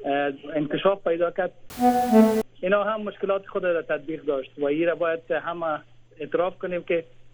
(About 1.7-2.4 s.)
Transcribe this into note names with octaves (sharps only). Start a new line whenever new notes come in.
B3
A3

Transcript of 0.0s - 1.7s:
انکشاف پیدا کرد